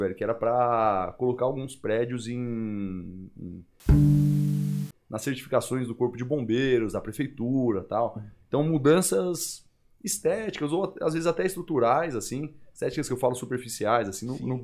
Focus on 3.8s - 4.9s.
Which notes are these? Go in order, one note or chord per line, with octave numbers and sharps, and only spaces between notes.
D3 G3